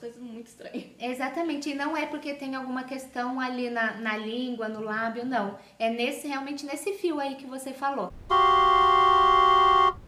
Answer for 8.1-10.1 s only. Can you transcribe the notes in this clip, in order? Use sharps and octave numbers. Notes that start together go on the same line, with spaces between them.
F#4 G4 F5 C6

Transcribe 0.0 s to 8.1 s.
coisas muito estranhas. Exatamente, e não é porque tem alguma questão ali na, na língua, no lábio, não. É nesse realmente nesse fio aí que você falou.